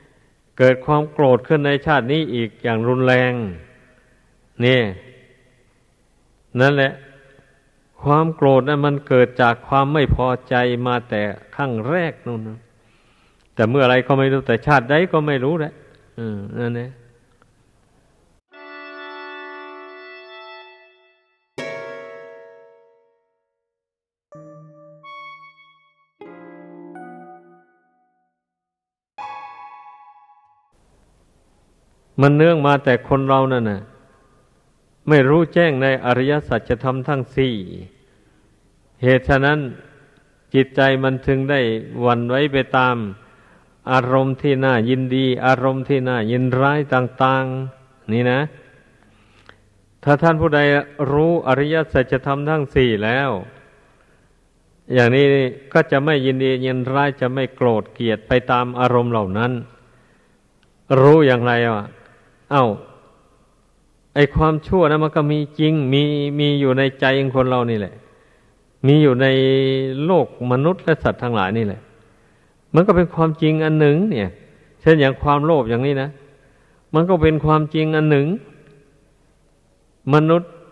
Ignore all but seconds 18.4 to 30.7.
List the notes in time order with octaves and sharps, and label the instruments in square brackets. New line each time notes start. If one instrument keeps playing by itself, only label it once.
[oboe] D4 [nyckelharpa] F#4 [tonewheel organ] E5 A5
[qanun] A#4 C#5 E5
[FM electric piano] D#3 D5
[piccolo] C#6
[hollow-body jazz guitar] F3 G#4 [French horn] D4 [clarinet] E4
[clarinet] B3 [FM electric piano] F#5
[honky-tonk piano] G#5 A5 B5 C#6